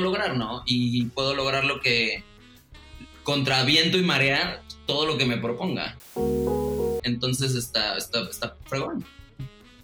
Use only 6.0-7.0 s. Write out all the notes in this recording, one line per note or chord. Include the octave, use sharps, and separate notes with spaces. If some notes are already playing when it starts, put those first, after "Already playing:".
D2 D3 G#3 B3 F#4 A#4
G#4 B4
B4
F#4 A#4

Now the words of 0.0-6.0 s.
lograr, ¿no? Y puedo lograr lo que, contra viento y marea, todo lo que me proponga.